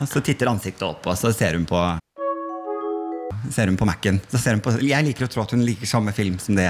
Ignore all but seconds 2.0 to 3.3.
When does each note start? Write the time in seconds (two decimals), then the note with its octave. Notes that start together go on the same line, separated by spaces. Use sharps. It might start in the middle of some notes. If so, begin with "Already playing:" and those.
2.18 E4 C#5
2.49 F#5
2.65 G#4
2.81 E4
3.12 B4